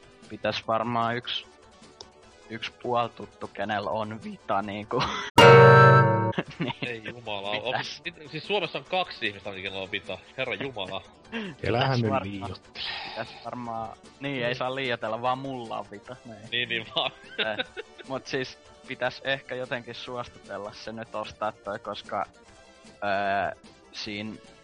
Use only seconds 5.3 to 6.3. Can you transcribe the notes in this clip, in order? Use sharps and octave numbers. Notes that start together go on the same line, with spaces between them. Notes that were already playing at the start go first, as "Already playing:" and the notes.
A2 C3 F#3 A#4 D5 E6 G6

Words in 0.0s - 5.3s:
Pitäis varmaan yksi yksi puoltuttu, kenellä on vita niinku.